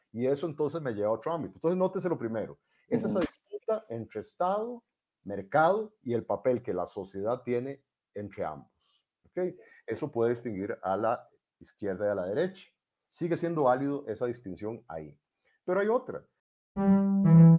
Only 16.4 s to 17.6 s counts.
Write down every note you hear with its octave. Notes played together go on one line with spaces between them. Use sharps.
G3
E3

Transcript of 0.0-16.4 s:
Y eso entonces me lleva a otro ámbito. Entonces, nótese lo primero, es esa entre Estado, mercado y el papel que la sociedad tiene entre ambos. ¿okay? Eso puede distinguir a la izquierda y a la derecha. Sigue siendo válido esa distinción ahí. Pero hay otra,